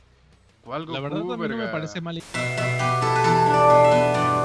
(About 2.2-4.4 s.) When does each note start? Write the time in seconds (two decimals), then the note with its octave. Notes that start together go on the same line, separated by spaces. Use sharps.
2.34 B2 E5
2.57 B2 E5
2.79 B3 G4
3.01 E4 A4
3.16 B4
3.24 E2 A4
3.46 D4
3.54 D5
3.70 B2
3.84 E5
3.91 B3
4.14 G2 D5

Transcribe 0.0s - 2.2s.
¿Cuál La Goku, verdad, a mí no me parece mala